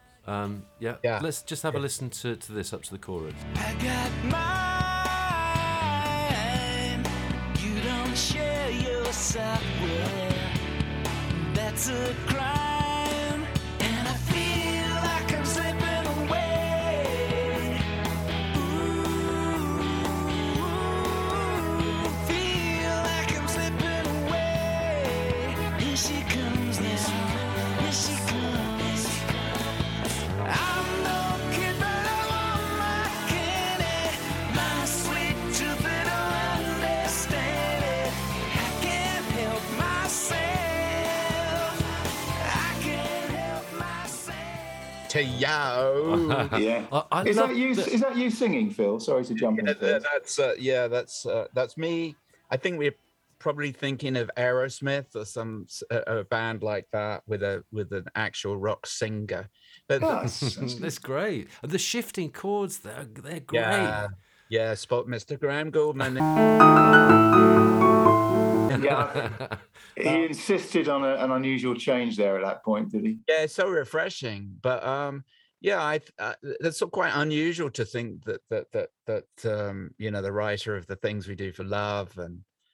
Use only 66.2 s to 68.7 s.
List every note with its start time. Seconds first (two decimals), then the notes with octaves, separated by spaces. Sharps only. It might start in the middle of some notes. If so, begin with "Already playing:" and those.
Already playing: D#3
66.36 A3
66.60 D#3 D#6
66.76 E6
66.84 A3
66.93 F#6
67.09 A2 E6
67.33 F#3 A3 D#6
67.56 A2 D#6
67.81 F#3 A3 C#6
68.05 A2 C6
68.29 F#3 A3
68.53 A2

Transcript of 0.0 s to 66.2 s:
Um, yeah. Yeah. Let's just have a listen to, to this up to the chorus. I got mine. You don't share your software. That's a crime. To yo. Yeah. I, I is that you? the- Is that you singing, Phil? Sorry to jump in. Yeah, that's uh, yeah, that's uh, that's me. I think we're probably thinking of Aerosmith or some s- a, a band like that with a with an actual rock singer. But Oh, that's, that's great. And the shifting chords, they're they're great. yeah, yeah, spot Mr. Graham Gouldman.